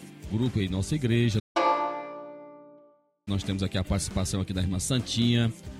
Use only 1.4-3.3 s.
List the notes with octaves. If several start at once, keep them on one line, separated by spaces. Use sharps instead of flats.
C#3 F3 A#3 D4